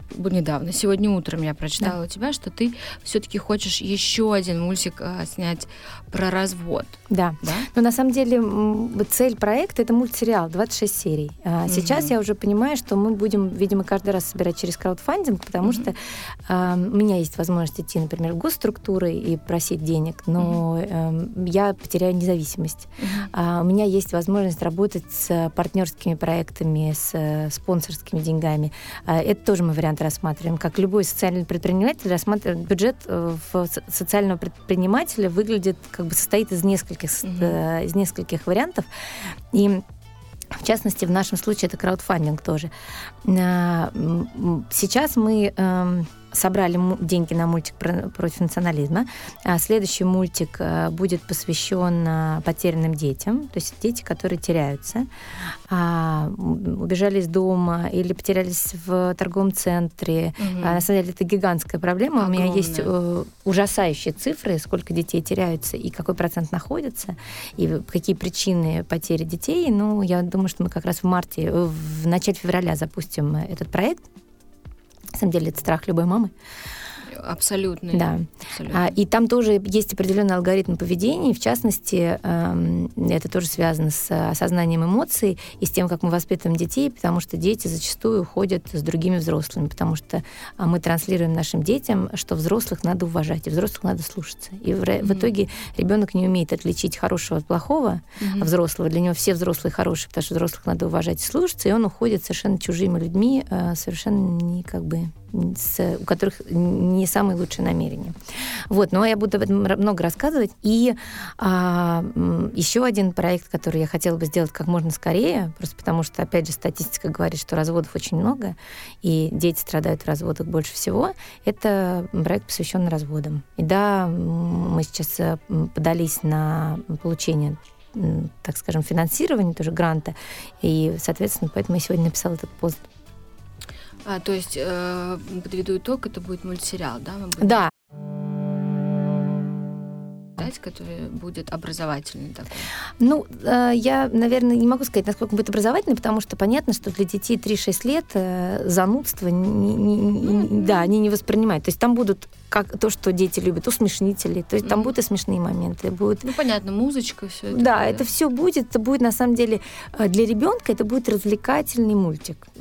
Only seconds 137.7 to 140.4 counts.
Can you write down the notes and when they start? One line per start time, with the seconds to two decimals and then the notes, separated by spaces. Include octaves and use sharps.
137.93 D3 G3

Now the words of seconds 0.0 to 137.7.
Недавно, сегодня утром я прочитала да. у тебя, что ты все-таки хочешь еще один мультик а, снять про развод. Да. да. Но на самом деле цель проекта это мультсериал, 26 серий. А, сейчас я уже понимаю, что мы будем, видимо, каждый раз собирать через краудфандинг, потому угу. что а, у меня есть возможность идти, например, в госструктуры и просить денег, но угу. я потеряю независимость. Угу. А, у меня есть возможность работать с партнерскими проектами, с э, спонсорскими деньгами. А, это тоже мы вариант рассматриваем. Как любой социальный предприниматель рассматривает бюджет э, социального предпринимателя выглядит как бы состоит из нескольких mm-hmm. из нескольких вариантов и в частности, в нашем случае это краудфандинг тоже. Сейчас мы эм, собрали деньги на мультик против национализма. А следующий мультик э, будет посвящен э, потерянным детям, то есть дети, которые теряются, а, убежали из дома или потерялись в торговом центре. Угу. На самом деле это гигантская проблема. Огромная. У меня есть э, ужасающие цифры, сколько детей теряются и какой процент находится, и какие причины потери детей. Ну, я думаю, что мы как раз в марте, в начале февраля запустим этот проект. На самом деле это страх любой мамы. Абсолютно. Да. Абсолютно. А, и там тоже есть определенный алгоритм поведения, в частности, эм, это тоже связано с осознанием эмоций и с тем, как мы воспитываем детей, потому что дети зачастую ходят с другими взрослыми, потому что а, мы транслируем нашим детям, что взрослых надо уважать, и взрослых надо слушаться. И в, mm-hmm. в итоге ребенок не умеет отличить хорошего от плохого, mm-hmm. а взрослого. Для него все взрослые хорошие, потому что взрослых надо уважать и слушаться, и он уходит совершенно чужими людьми, э, совершенно не как бы с, у которых не самые лучшие намерения. Вот, но я буду об этом много рассказывать. И а, еще один проект, который я хотела бы сделать как можно скорее, просто потому что, опять же, статистика говорит, что разводов очень много, и дети страдают в разводах больше всего, это проект, посвященный разводам. И да, мы сейчас э, подались на получение так скажем, финансирования, тоже гранта. И, соответственно, поэтому я сегодня написала этот пост. А, то есть, э, подведу итог, это будет мультсериал, да, мы будем да.